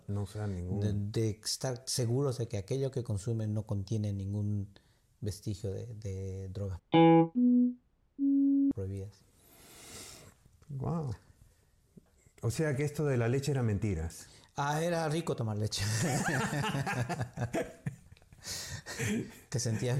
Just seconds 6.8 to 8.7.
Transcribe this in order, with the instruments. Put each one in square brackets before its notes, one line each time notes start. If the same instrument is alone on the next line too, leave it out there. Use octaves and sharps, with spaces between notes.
[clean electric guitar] E3
[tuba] B3
C#4